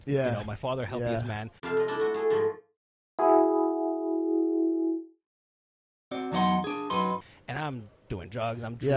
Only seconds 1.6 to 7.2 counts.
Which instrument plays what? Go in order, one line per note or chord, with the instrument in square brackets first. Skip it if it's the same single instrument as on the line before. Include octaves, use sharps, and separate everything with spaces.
[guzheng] F2 C3 E5 F5 A5
F2 D#5
D4 E4 A4
A3 F#4
A3 G#4
G#2 F3 G#3 A3
[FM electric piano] E4 F#4 G#4
[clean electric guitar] C4 F#4 D5
E2 F#3 D#4 D5 F#5 C6
D4 G#4
F#2 F#3 D#4 B4 C6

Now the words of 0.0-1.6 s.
Yeah. You know, my father, healthiest Yeah. man,